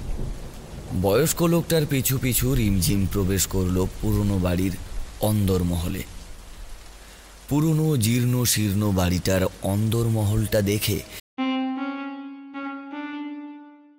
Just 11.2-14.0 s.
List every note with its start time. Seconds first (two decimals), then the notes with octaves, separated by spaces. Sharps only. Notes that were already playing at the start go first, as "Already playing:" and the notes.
11.38 C4
11.77 C#4
12.54 C#4
12.92 D4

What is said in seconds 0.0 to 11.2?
বয়স্ক লোকটার পিছু পিছু রিমঝিম প্রবেশ করল পুরনো বাড়ির অন্দরমহলে। পুরনো জীর্ণ শীর্ণ বাড়িটার অন্দরমহলটা দেখে